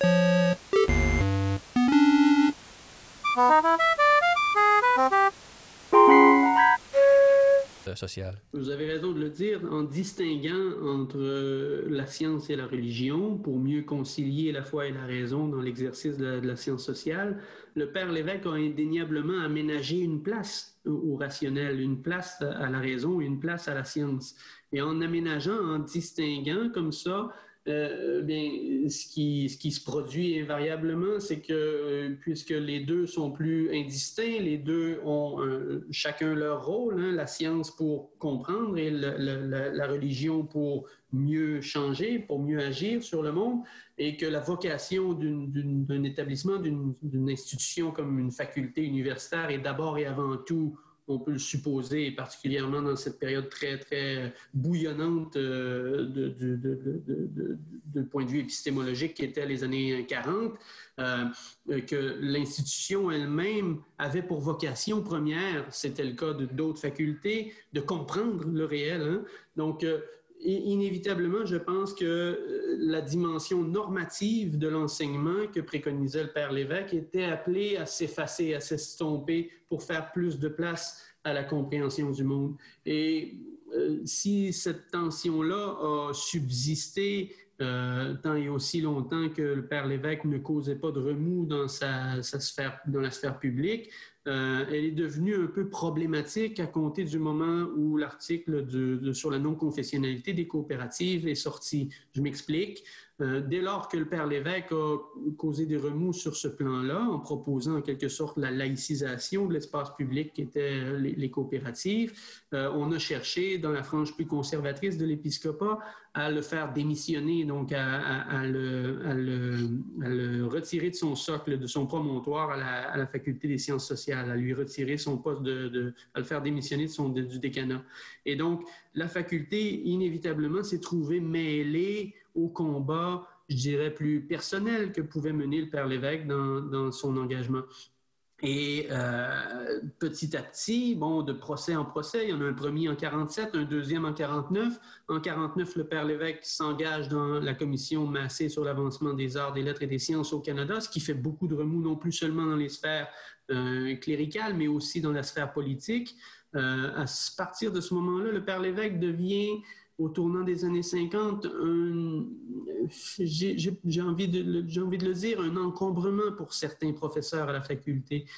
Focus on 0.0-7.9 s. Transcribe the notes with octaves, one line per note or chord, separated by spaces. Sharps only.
F3 C#5
G4 A4
G1 D#2 C7
G2
B3
C#4 D4
D6
B3
D#4
E4
E5
D5
F5
D6
G#4
B4
C4
G4
F4 G#4 G5 A#5 C6
C#4 F#5 B5 B6 C7
F#5 A#5
A#5 B5 G6 G#6 B6
C#5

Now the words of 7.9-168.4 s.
sociales? Vous avez raison de le dire, en distinguant entre la science et la religion pour mieux concilier la foi et la raison dans l'exercice de, de la science sociale, le père l'évêque a indéniablement aménagé une place au rationnel, une place à la raison une place à la science. Et en aménageant, en distinguant comme ça, euh, bien, ce qui, ce qui se produit invariablement, c'est que euh, puisque les deux sont plus indistincts, les deux ont chacun leur rôle, hein, la science pour comprendre et la, religion pour mieux changer, pour mieux agir sur le monde, et que la vocation d'un établissement, d'une institution comme une faculté universitaire est d'abord et avant tout on peut le supposer, particulièrement dans cette période très, très bouillonnante euh, de, point de vue épistémologique qui était les années 40, euh, que l'institution elle-même avait pour vocation première, c'était le cas de d'autres facultés, de comprendre le réel. Hein. Donc, euh, inévitablement, je pense que euh, la dimension normative de l'enseignement que préconisait le Père Lévesque était appelée à s'effacer, à s'estomper pour faire plus de place à la compréhension du monde. Et euh, si cette tension-là a subsisté euh, tant et aussi longtemps que le Père Lévesque ne causait pas de remous dans, sa, sphère, dans la sphère publique, euh, elle est devenue un peu problématique à compter du moment où l'article sur la non-confessionnalité des coopératives est sorti. Je m'explique. Euh, dès lors que le Père Lévesque a causé des remous sur ce plan-là, en proposant en quelque sorte la laïcisation de l'espace public qui était les, coopératives, euh, on a cherché, dans la frange plus conservatrice de l'épiscopat, à le faire démissionner, donc à, le, retirer de son socle, de son promontoire à la, faculté des sciences sociales, à lui retirer son poste de, à le faire démissionner de son, du décanat. Et donc, la faculté, inévitablement, s'est trouvée mêlée au combat, je dirais, plus personnel que pouvait mener le Père Lévesque dans, son engagement. Et euh, petit à petit, bon, de procès en procès, il y en a un premier en 47, un deuxième en 49. En 49, le Père Lévesque s'engage dans la commission massée sur l'avancement des arts, des lettres et des sciences au Canada, ce qui fait beaucoup de remous, non plus seulement dans les sphères euh, cléricales, mais aussi dans la sphère politique. Euh, à partir de ce moment-là, le Père Lévesque devient au tournant des années 50, j'ai envie, de, le dire, un encombrement pour certains professeurs à la faculté.